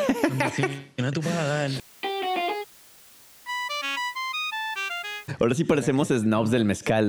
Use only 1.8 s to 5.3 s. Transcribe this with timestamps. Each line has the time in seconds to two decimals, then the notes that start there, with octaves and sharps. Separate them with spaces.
2.04 G4
2.23 F#4
2.37 F4
2.49 G#4
3.47 B5
3.69 D5
3.82 C#4
3.96 B5
4.15 C6
4.33 D#6
4.52 A5
4.76 G4
4.90 F5
5.03 G#4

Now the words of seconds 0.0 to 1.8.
condiciona tu paladar.